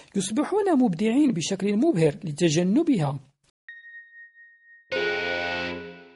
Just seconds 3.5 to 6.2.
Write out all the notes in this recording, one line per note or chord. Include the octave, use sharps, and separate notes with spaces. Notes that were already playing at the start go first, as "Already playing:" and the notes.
A#6
F2 D#4 E4 G#4 C5 F#6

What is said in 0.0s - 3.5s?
يصبحون مبدعين بشكل مبهر لتجنبها.